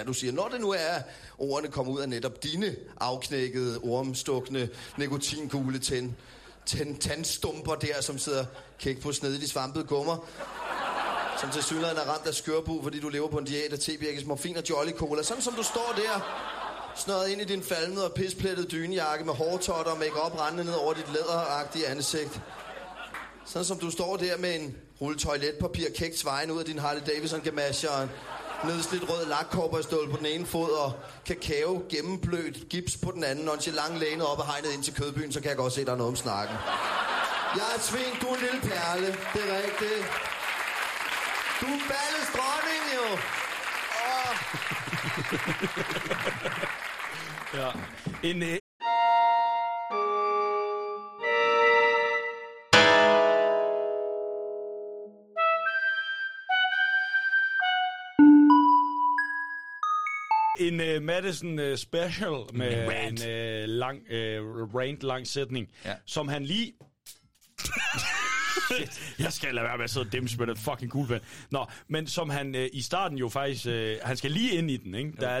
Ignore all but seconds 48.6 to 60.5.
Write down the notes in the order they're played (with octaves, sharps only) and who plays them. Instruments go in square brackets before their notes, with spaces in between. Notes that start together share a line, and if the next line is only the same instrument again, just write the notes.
[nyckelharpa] F5 A#5
G#3 D6
[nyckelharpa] A#4 D5 [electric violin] A#5 E6 [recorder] B6
[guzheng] G#3 D#4 E4 B4 D5
[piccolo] E5
G6
F#5
G6
F#5
[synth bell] D4
B5
G#6
D#6
C#7
A5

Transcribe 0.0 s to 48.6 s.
er, du siger. Når det nu er, at ordene kommer ud af netop dine afknækkede, ormstukne, nikotinkugle tænd, tandstumper der, som sidder kæk på snedigt i svampede gummer som til synligheden er ramt af skørbu, fordi du lever på en diæt af tebirkes, morfin og jolly cola. Sådan som du står der, snøret ind i din falmede og pisplettede dynejakke med hårtotter og make-up rendende ned over dit læderagtige ansigt. Sådan som du står der med en rulle toiletpapir kægt svejen ud af din Harley Davidson gamasje og en nedslidt rød lakkobberstål på den ene fod og kakao gennemblødt gips på den anden, nonchalant lænet op og hegnet ind til kødbyen, så kan jeg godt se, der er noget om snakken. Jeg er et svin, du er en lille perle. Det er rigtigt. Du er ballets dronning, jo. Ja. En, øh,